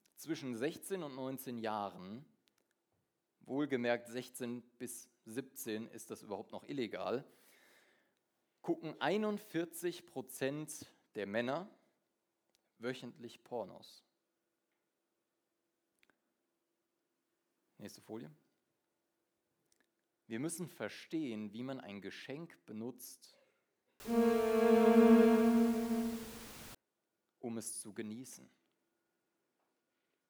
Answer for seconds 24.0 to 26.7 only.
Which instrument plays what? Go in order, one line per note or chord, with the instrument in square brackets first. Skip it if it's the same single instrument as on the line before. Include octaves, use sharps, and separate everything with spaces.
[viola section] A3 A#3